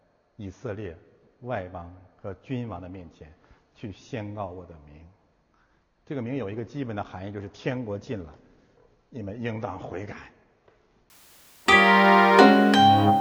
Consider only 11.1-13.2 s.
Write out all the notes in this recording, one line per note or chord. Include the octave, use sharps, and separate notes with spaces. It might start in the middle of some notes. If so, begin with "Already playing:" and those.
G3 F4 G4 A#4 C#5 D#6 B6
G#3 C#4 F#4
G#2 C#3 G5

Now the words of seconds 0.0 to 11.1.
以色列外邦和君王的面前，去宣告我的名。这个名有一个基本的含义，就是天国近了，你们应当悔改。